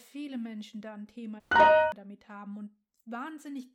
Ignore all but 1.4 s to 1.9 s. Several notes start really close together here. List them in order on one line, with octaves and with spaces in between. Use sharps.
F#6 A#5 D#5